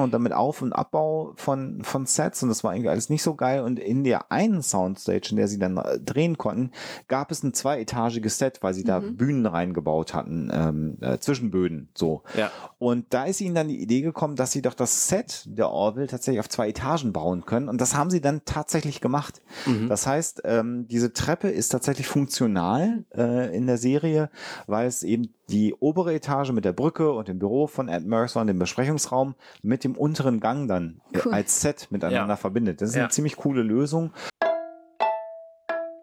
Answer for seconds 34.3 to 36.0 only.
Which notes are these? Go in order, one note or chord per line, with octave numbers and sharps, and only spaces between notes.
E4 F5
E5 A5
E4